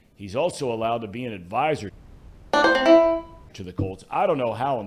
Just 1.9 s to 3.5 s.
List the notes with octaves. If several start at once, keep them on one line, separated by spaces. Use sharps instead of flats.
D4
C5
C4
E4